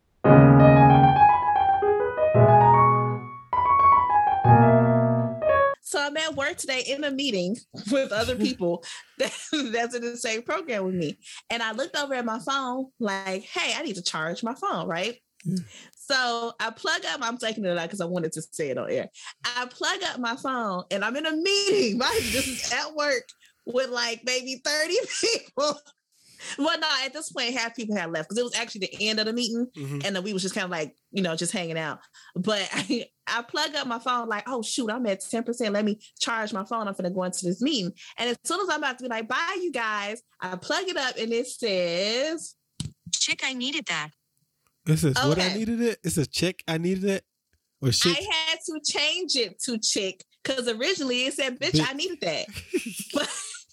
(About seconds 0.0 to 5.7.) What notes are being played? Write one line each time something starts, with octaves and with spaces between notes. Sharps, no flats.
D#2 C#3 G#3 B3 D#5
D#5
G#5
G5
G5
G#5
B5
G#5
G5
G5
G#4
B4
D#5
B2 G#3 B3 E5
G#5
A#5
C#6
B5
C#6
C#6
B5
G#5
G5
B2 A#3 G#5
E5
E5
D#5
C#5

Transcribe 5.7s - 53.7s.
So I'm at work today in a meeting with other people that, that's in the same program with me. And I looked over at my phone like, hey, I need to charge my phone, right? Yeah. So I plug up, I'm taking it out because I wanted to say it on air. I plug up my phone and I'm in a meeting. Right? This is at work with like maybe 30 people. well, no, at this point, half people had left because it was actually the end of the meeting. Mm-hmm. And then we was just kind of like, you know, just hanging out. But I, I plug up my phone, like, oh shoot, I'm at 10%. Let me charge my phone. I'm gonna go into this meeting. And as soon as I'm about to be like, bye, you guys, I plug it up and it says, Chick, I needed that. This is okay. what I needed it. It says chick. I needed it. Or shit. I had to change it to chick because originally it said bitch. bitch. I needed that. but